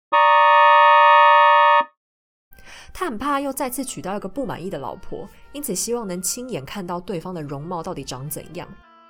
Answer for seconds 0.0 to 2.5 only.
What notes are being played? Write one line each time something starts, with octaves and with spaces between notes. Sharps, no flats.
D5 A#5 C#6 D#6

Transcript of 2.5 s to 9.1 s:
他很怕又再次娶到一个不满意的老婆，因此希望能亲眼看到对方的容貌到底长怎样。